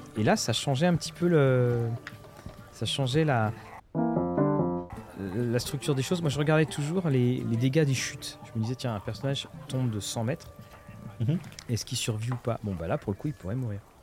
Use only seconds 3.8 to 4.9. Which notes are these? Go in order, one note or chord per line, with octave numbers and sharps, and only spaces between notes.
E3 A#3
F2
D3 G3 D4
F2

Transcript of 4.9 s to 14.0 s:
la structure des choses. Moi, je regardais toujours les, les dégâts des chutes. Je me disais, tiens, un personnage tombe de 100 mètres. Mhm. Est-ce qu'il survit ou pas? Bon, bah là, pour le coup, il pourrait mourir.